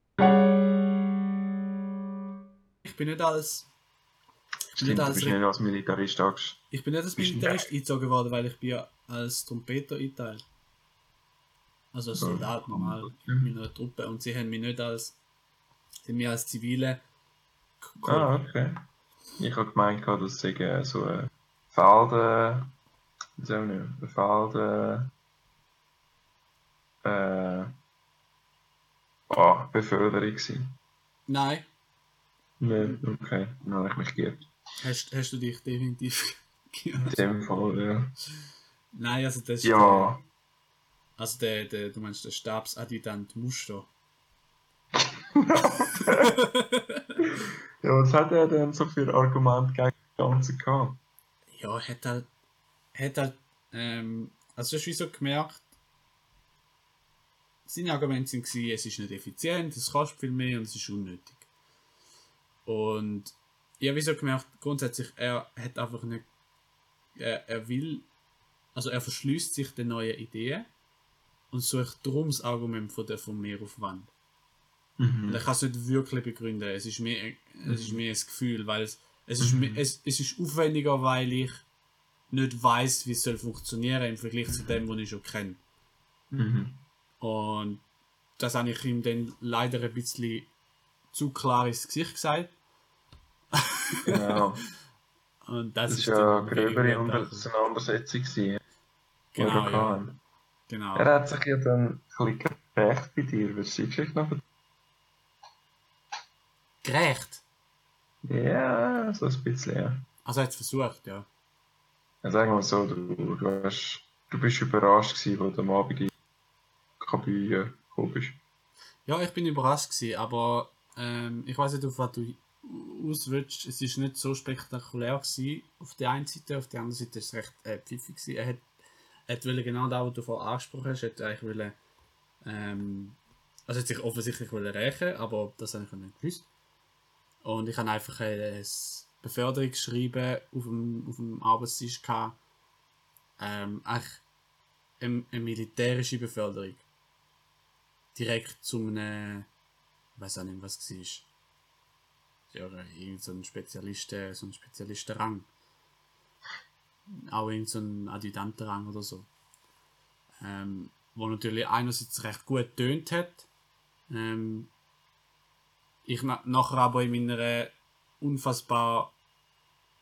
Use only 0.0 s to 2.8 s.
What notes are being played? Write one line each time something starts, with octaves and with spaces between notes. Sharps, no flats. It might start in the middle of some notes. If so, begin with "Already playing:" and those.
G3 G#4 C#5 F#5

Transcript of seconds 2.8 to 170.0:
ich bin nicht als, Stimmt, als bist Re- nicht als Militarist angestellt. ich bin nicht als Militarist eingezogen worden, weil ich bin ja als Trompeter eingeteilt. Also als Ja. Soldat normal in meiner Truppe und sie haben mich nicht als, sie haben mich als Zivile Ah, okay. Ich habe gemeint, gehabt, das sei äh, so ein Feld, äh, wie soll ich nicht, ein Feld, äh, äh, ah, Beförderung gewesen. Nein, Nein, okay, dann habe ich mich geirrt. Hast, hast du dich definitiv geirrt. In dem Fall, ja. Nein, also das ist Ja, Also der, der, du meinst der Stabsadjutant Muster. ja, was hat er denn so für Argumente gegen das Ganze gehabt? Ja, hat halt, hat halt, ähm, also du hast wie so gemerkt, seine Argumente sind gewesen, es ist nicht effizient, es kostet viel mehr und es ist unnötig. Und ich habe wie so gemerkt, grundsätzlich, er hat einfach nicht, er, er will, also er verschließt sich den neuen Ideen und sucht darum das Argument von der von Mehraufwand. Mhm. Und ich kann es nicht wirklich begründen. Es ist mehr, es ist mehr ein Gefühl, weil es, es, ist, mehr- es, es ist aufwendiger, weil ich nicht weiß, wie es soll funktionieren im Vergleich zu dem, was ich schon kenne. Mhm. Und das habe ich ihm dann leider ein bisschen zu klar ins Gesicht gesagt. Genau. Und das, Das ist war ja gröbere. Auseinandersetzung. gewesen, die wir Genau, ja. Genau. Er hat sich ja dann ein bisschen gerecht bei dir. Willst du die Geschichte noch Gerecht. Ja, so ein bisschen, ja. Also er hat es versucht, ja. ja sagen wir mal so, du, du, hast, du bist überrascht gewesen, als du am Abend in Kabine gekommen bist. Ja, ich bin überrascht gewesen, aber ähm, ich weiß nicht, auf was du auswirkst. Es ist nicht so spektakulär gewesen. Auf der einen Seite, auf der anderen Seite ist es recht äh, pfiffig gewesen. Er hat, er hat wollte genau das, was du vorher angesprochen hast, hat eigentlich wollte, ähm, also hat sich offensichtlich rächen, aber das habe ich nicht gewusst. Und ich habe einfach ein Beförderungsschreiben auf dem, auf dem Arbeitstisch gehabt. Ähm, eigentlich eine, eine militärische Beförderung direkt zu einem, ich weiß auch nicht, was es war. Ja, irgend so ein Spezialisten, so ein Spezialistenrang. Auch irgend so ein Adjutantenrang oder so. Ähm, wo natürlich einerseits recht gut tönt hat. Ähm, ich na nachher aber in meiner unfassbar